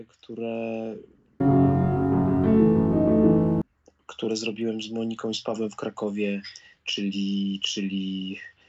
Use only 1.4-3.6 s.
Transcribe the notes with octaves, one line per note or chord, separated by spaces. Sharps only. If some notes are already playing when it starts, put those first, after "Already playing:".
Already playing: C#3 F#3
F#2
F#2
F#3
C#3
F#2
F#2
A3
E3
F#2
D#4
A3
E3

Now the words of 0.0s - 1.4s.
które,